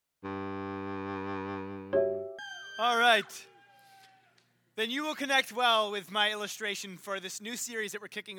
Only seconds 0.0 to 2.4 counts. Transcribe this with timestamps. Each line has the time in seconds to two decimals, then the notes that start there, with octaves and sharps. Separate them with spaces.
0.24 G2
1.93 F#4 G4 C#5 E5